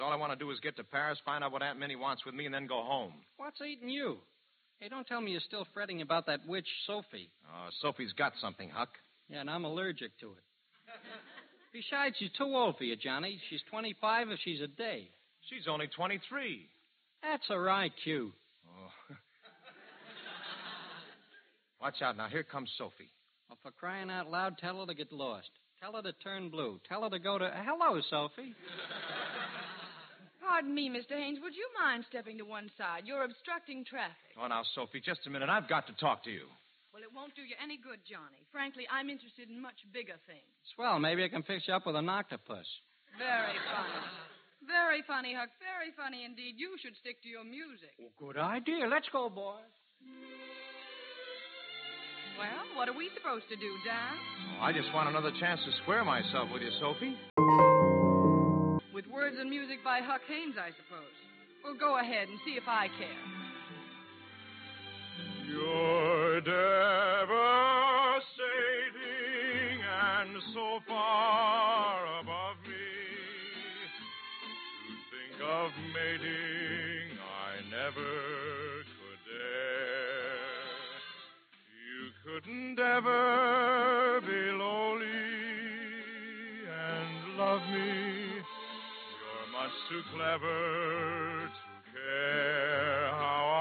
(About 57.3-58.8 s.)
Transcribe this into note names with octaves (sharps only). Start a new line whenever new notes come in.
D#3 C6
A#5
D#3 C5 C6
F#2
F#2
D#3
F#2